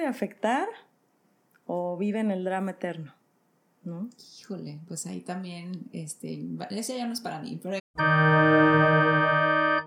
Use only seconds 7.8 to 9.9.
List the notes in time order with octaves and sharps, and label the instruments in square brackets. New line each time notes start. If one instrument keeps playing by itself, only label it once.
[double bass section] D#3 [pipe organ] D#4 D5 G6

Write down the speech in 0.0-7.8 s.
de afectar o vive en el drama eterno. ¿No? Híjole, pues ahí también, este, ese ya no es para mí, pero